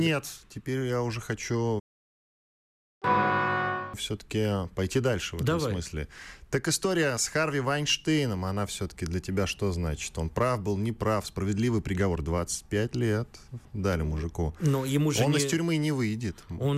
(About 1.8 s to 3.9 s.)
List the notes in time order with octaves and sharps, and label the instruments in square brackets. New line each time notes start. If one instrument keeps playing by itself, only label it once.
[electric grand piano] G1 G#2 [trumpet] F#4 [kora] B4 C#5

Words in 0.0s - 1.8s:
Нет, теперь я уже хочу